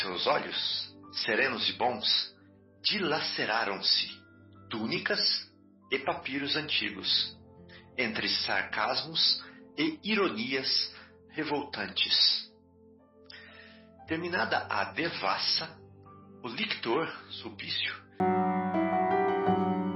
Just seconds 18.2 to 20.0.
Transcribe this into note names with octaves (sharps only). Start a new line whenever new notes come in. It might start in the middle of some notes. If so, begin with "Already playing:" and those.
Already playing: G2 F#3 F#4
E4
F#4
G4
F#5
G2 F#3 F#5